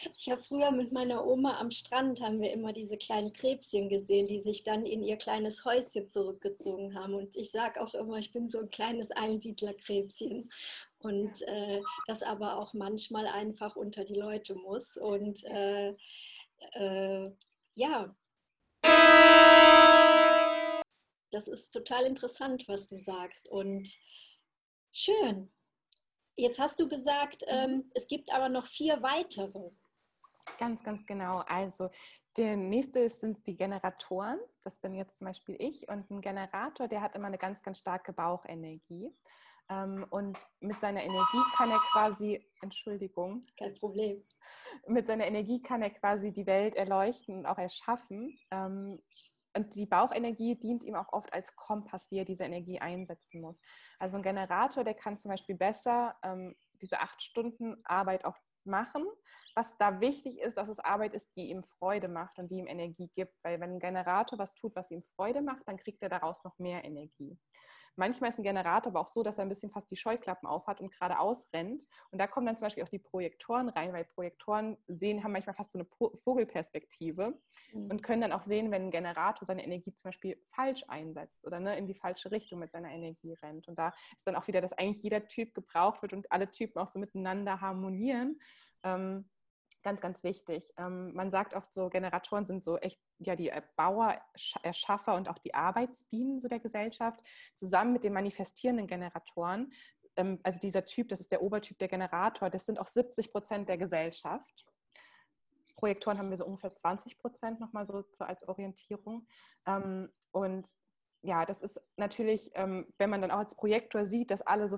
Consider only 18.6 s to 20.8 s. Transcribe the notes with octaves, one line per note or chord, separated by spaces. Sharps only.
D#4 E4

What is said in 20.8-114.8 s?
das ist total interessant, was du sagst. Und schön. Jetzt hast du gesagt, mhm. ähm, es gibt aber noch vier weitere. Ganz, ganz genau. Also Der nächste sind die Generatoren. Das bin jetzt zum Beispiel ich. Und ein Generator, der hat immer eine ganz, ganz starke Bauchenergie. Ähm, und mit seiner Energie kann er quasi, Entschuldigung. Kein Problem. Mit seiner Energie kann er quasi die Welt erleuchten und auch erschaffen. Und die Bauchenergie dient ihm auch oft als Kompass, wie er diese Energie einsetzen muss. Also ein Generator, der kann zum Beispiel besser ähm, diese acht Stunden Arbeit auch machen. Was da wichtig ist, dass es Arbeit ist, die ihm Freude macht und die ihm Energie gibt. Weil wenn ein Generator was tut, was ihm Freude macht, dann kriegt er daraus noch mehr Energie. Manchmal ist ein Generator aber auch so, dass er ein bisschen fast die Scheuklappen aufhat und geradeaus rennt. Und da kommen dann zum Beispiel auch die Projektoren rein, weil Projektoren sehen, haben manchmal fast so eine Vogelperspektive mhm. und können dann auch sehen, wenn ein Generator seine Energie zum Beispiel falsch einsetzt oder ne, in die falsche Richtung mit seiner Energie rennt. Und da ist dann auch wieder, dass eigentlich jeder Typ gebraucht wird und alle Typen auch so miteinander harmonieren. Ähm, ganz, ganz wichtig. Ähm, man sagt oft so, Generatoren sind so echt ja die Bauer, Erschaffer und auch die Arbeitsbienen so der Gesellschaft, zusammen mit den manifestierenden Generatoren. Ähm, also dieser Typ, das ist der Obertyp der Generator, das sind auch 70 Prozent der Gesellschaft. Projektoren haben wir so ungefähr 20 Prozent nochmal so, so als Orientierung. Ähm, und ja, das ist natürlich, ähm, wenn man dann auch als Projektor sieht, dass alle so